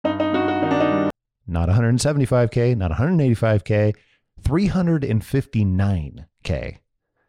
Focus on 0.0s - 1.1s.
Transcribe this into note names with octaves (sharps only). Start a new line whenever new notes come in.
G2 D#4
D#4
G2 F#4
F#4
D#3 D#4
D4
D#4
G3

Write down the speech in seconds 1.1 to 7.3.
not 175K, not 185K, 359K.